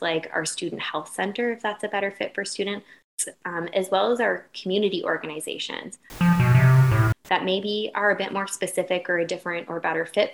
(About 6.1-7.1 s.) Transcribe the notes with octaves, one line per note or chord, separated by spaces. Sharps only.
F3
B2
C3
A2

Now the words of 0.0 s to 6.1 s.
like our student health center, if that's a better fit for students um, as well as our community organizations